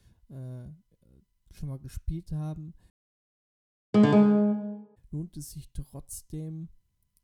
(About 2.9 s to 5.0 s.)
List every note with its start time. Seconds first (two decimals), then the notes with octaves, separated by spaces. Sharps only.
3.94 G#3
4.03 D3
4.12 G#3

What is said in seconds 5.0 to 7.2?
lohnt es sich trotzdem,